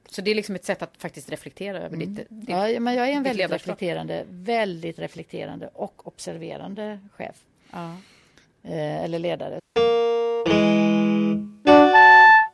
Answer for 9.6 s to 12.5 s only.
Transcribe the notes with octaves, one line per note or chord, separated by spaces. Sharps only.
A#3
E3 G#3
D4 F#4 D5
A5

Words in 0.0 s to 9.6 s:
Så det är liksom ett sätt att faktiskt reflektera över mm. ditt, ditt Ja, men jag är en väldigt reflekterande, väldigt reflekterande och observerande chef. Ja. Eh, eller ledare.